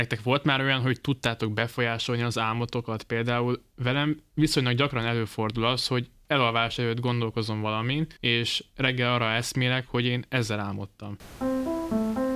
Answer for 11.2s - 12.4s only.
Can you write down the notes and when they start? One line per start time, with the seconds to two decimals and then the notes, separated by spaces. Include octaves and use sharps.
11.41 C4
11.66 E4
11.91 A3
12.16 C4